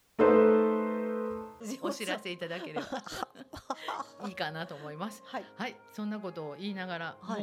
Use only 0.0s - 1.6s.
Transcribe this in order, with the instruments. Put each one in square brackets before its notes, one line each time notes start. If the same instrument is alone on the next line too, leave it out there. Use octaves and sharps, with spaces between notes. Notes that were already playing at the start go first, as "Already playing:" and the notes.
[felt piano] A3 D#4 A4 B4 C5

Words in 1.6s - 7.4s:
お知らせいただければ。いいかなと思います。はい。はい、そんなことを言いながら、はい。